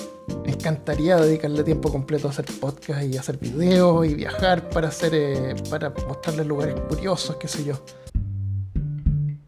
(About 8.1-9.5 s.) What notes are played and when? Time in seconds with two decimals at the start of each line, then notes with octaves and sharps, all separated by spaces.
8.15 G2
8.76 D3
9.06 D3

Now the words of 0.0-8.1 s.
me encantaría dedicarle tiempo completo a hacer podcast y hacer videos y viajar para hacer eh, para mostrarles lugares curiosos, qué sé yo.